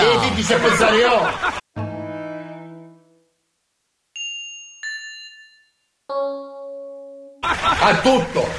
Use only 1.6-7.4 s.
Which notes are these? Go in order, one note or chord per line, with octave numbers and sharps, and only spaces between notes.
G#2 E3 A3 D#4 E4 G#5
F7
A6
C#4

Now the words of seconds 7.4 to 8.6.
a tutto.